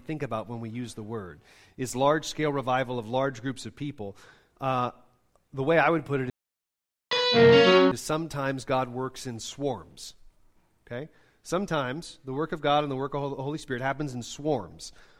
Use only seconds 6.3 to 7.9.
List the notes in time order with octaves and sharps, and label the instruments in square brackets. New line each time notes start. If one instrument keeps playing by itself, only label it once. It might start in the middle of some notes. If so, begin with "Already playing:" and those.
[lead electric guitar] B4
[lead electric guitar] C2 F#2 [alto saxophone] A#3
[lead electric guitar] C#4
[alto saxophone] F#3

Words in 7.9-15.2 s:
is sometimes God works in swarms. Okay? Sometimes the work of God and the work of the Holy Spirit happens in swarms.